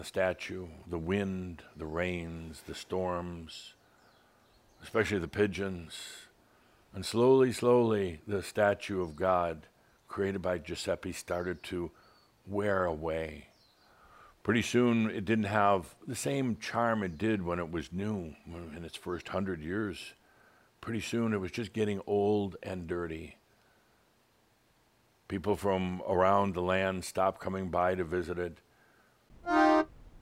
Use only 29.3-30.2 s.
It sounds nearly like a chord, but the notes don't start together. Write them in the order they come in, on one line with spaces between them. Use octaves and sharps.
F4 D#4 G4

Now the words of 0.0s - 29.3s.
the statue the wind, the rains, the storms, especially the pigeons, and slowly, slowly, the statue of God created by Giuseppe started to wear away. Pretty soon, it didn't have the same charm it did when it was new in its first hundred years. Pretty soon, it was just getting old and dirty. People from around the land stopped coming by to visit it.